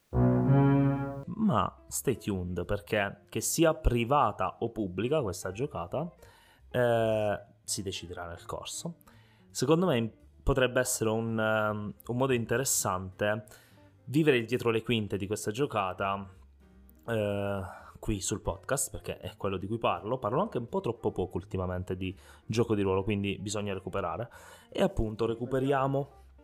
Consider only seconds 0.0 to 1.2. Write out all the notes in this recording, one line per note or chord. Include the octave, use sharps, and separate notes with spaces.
B1
C#3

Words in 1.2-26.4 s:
Ma stay tuned perché che sia privata o pubblica questa giocata eh, si deciderà nel corso. Secondo me potrebbe essere un, um, un modo interessante vivere dietro le quinte di questa giocata eh, qui sul podcast, perché è quello di cui parlo. Parlo anche un po' troppo poco ultimamente di gioco di ruolo, quindi bisogna recuperare. E appunto recuperiamo